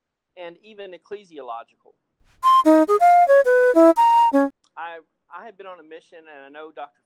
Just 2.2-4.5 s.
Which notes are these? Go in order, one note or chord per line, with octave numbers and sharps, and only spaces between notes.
C6
D#4
G#4
F5
C#5
B4
E4
A#5
C#4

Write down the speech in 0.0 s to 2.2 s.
and even ecclesiological.